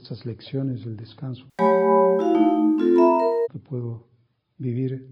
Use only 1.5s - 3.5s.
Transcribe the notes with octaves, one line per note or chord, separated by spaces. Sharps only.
F#3 A3 G4 C#5 G#5 B5
E4 F#4 F5
A3 D#4
C4 F4 A4
E5 A#5 B5
A#4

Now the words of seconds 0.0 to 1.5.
estas lecciones del descanso